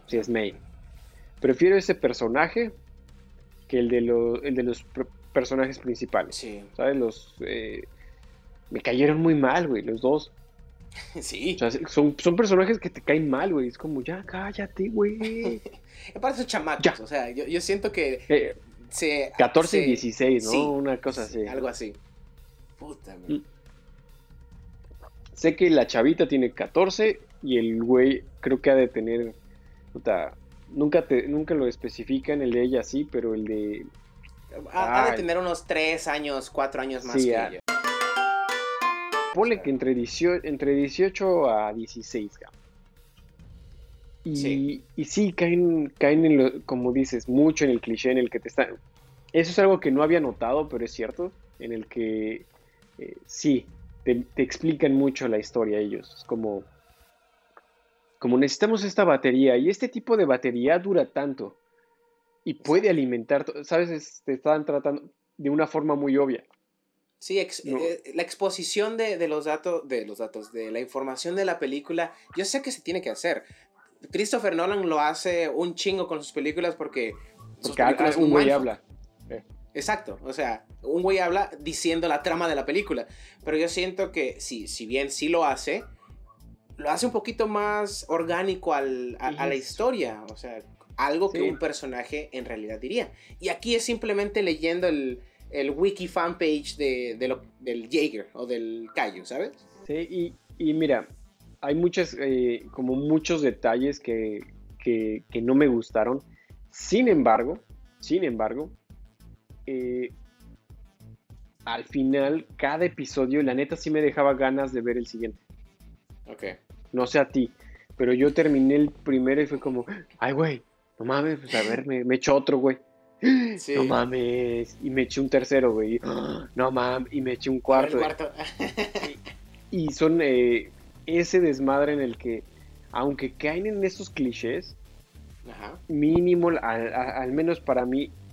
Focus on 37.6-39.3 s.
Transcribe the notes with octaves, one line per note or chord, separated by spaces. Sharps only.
F5
B4 D5
F5
G4
B4 D5
F4
A4 D5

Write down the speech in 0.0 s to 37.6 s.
Sí, es May. Prefiero ese personaje que el de, el de los personajes principales. Sí. ¿Sabes? Los... Eh, me cayeron muy mal, güey, los dos. Sí. O sea, son, son personajes que te caen mal, güey. Es como, ya, cállate, güey. Aparte son chamacos. O sea, yo, siento que... Eh, se, 14 y 16, ¿no? Una cosa así. Algo así. Puta, güey. Sé que la chavita tiene 14 y el güey creo que ha de tener. Puta, nunca, te, nunca lo especifican el de ella sí, pero el de. Ha, de tener unos 3 años, 4 años más que ella.